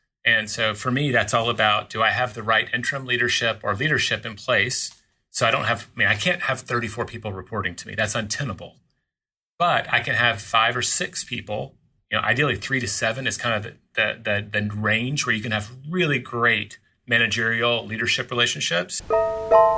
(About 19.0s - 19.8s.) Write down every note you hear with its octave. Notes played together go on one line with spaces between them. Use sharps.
A4 E5 A#5
A#4 E5 A5 C6